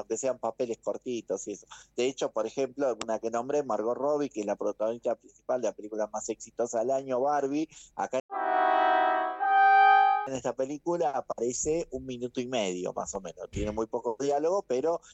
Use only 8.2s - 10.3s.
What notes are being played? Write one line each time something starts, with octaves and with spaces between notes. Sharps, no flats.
C4 D#4 E4 F#4 G4
G#4 G5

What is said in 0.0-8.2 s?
aunque sean papeles cortitos y eso. De hecho, por ejemplo, una que nombré, Margot Robbie, que es la protagonista principal de la película más exitosa del año, Barbie, acá